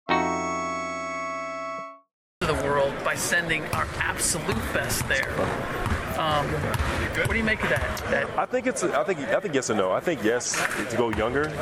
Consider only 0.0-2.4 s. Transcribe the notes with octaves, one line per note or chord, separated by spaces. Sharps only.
F2 C#4 D#4 F#4 E5 C#6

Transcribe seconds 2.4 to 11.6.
of the world by sending our absolute best there. Um, What do you make of that? that I think it's. I think. I think yes and no. I think yes to go younger.